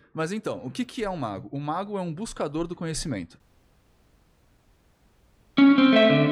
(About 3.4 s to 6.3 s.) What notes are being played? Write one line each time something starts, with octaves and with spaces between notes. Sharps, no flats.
C#4
C4
A3 E5
D3